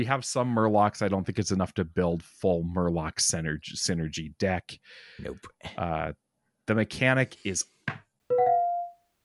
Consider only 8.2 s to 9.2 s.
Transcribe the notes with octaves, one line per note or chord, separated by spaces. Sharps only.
B4
F#5
F5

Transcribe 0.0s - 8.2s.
have some Murlocs. I don't think it's enough to build full Murloc synergy, synergy deck. Nope. Uh, the mechanic is